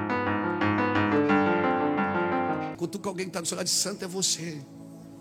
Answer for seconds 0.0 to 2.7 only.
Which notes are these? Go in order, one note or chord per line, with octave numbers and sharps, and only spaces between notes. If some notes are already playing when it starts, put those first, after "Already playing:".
Already playing: G#2 F3
B3
G#2
F3
G#2
B3
G#2
D3
G2
F3
C4
D3
G2
F3
C4
D#3